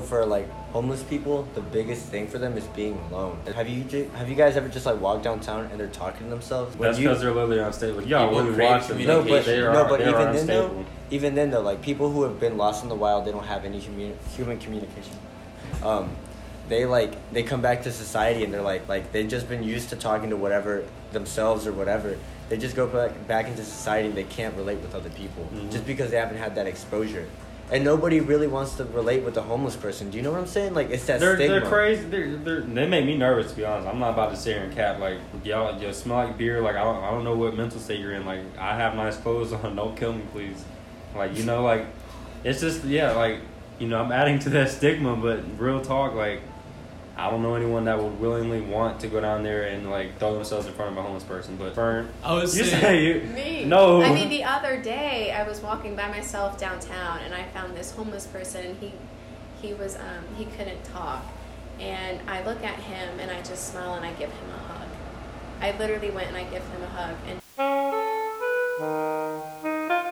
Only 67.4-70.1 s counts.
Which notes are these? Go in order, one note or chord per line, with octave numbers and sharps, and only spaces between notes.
C#4
A4
B4
D#3
D#4
F4